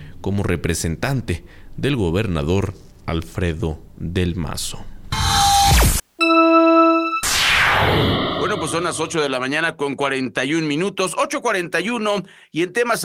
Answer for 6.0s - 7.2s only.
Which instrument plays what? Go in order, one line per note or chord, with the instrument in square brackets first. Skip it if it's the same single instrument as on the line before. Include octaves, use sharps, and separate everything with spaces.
[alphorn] E4 [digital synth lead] E6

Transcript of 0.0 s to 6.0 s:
como representante del gobernador Alfredo del Mazo.